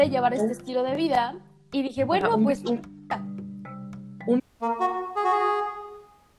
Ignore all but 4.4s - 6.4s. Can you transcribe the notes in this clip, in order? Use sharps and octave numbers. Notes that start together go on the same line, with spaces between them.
A#3
F#4
G#4
F#4
G#4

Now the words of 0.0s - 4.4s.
de llevar este estilo de vida y dije, bueno, pues... ¿Un